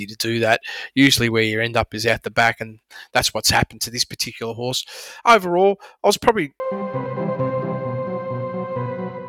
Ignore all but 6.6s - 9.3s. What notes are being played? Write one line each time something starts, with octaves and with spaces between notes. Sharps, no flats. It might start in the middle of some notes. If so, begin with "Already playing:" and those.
Already playing: C5
G3
C3 B4
C5
E3 G3 C5
C5
C3 C5
E3 G3
B2
F#3
B2
F#3
B2 B4
F#3